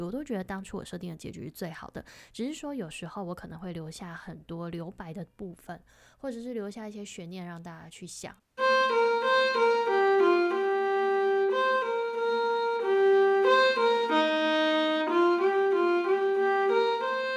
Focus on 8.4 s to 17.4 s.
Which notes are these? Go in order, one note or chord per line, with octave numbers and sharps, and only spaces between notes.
C5
A#4
C5
A#4
G4
F4
G4
C5
A#4
A#4
G4
C5
A#4
D#4
F4
G4
F4
G4
G4
A#4
C5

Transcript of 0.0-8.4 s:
我都觉得当初我设定的结局是最好的，只是说有时候我可能会留下很多留白的部分，或者是留下一些悬念让大家去想。